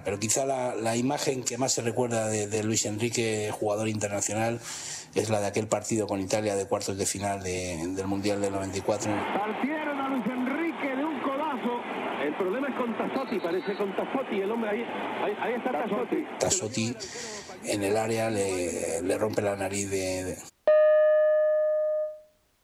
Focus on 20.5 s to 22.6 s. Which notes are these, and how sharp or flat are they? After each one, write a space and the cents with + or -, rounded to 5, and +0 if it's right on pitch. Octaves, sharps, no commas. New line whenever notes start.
D#5 -25